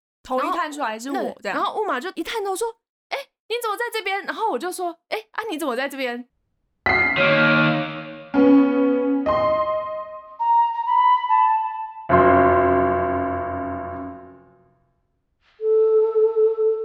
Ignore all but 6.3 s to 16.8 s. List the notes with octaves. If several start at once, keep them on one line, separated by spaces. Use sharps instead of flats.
B6 C7
D#3 A#3 C#5
B3 C#4
D#5 C6
A#5
A#5
B5
A5
F1 F#2 C6
A4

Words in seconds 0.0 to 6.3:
头一探出来是我这样，然后雾马就一探头说。你怎么在这边？然后我就说，哎啊，你怎么在这边？